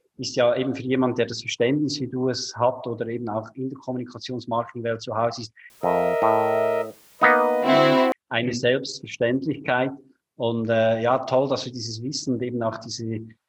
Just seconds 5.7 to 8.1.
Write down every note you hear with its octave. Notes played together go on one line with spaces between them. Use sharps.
F2 A#4 D#5 E5
A2
A#3 B3 D#4 B4 D#5
D3 C4 E4 F#4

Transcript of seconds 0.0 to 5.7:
Ist ja eben für jemand, der das Verständnis, wie du es hat oder eben auch in der Kommunikationsmarketingwelt zu Hause ist,